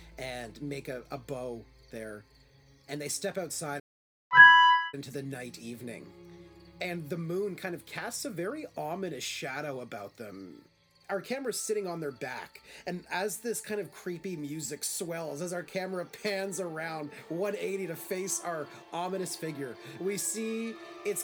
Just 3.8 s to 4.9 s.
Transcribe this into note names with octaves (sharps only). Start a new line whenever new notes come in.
B5 E6 G6 G#6